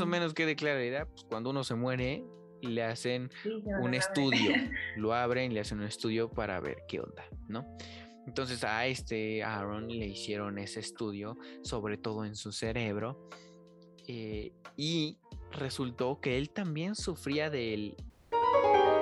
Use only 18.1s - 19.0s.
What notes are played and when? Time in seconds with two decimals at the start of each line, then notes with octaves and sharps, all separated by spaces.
18.32 A#4 A#5
18.42 B4 B5
18.53 C#5 C#6
18.63 G#4 G#5
18.73 G4 G5
18.84 D#4 D#5